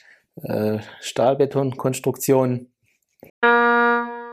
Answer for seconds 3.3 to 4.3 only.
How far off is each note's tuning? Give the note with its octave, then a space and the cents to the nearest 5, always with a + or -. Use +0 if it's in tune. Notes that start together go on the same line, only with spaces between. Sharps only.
A#3 +35